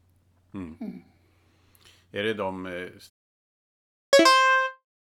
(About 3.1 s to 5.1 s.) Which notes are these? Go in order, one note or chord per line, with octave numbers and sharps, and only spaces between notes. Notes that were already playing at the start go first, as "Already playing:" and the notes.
C#5
E4
C5